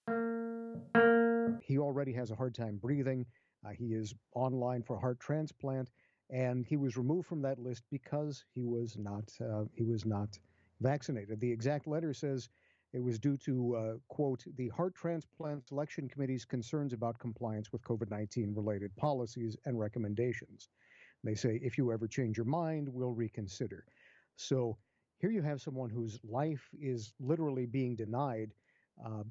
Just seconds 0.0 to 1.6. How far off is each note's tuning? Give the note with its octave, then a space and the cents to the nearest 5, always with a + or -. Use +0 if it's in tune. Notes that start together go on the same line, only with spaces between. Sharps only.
A#3 -25
A#3 -10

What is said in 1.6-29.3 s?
he already has a hard time breathing. Uh, he is online for heart transplant, and he was removed from that list because he was not uh, he was not vaccinated. The exact letter says it was due to uh, quote the Heart Transplant Selection Committee's concerns about compliance with COVID-19 related policies and recommendations. They say if you ever change your mind, we'll reconsider. So here you have someone whose life is literally being denied uh,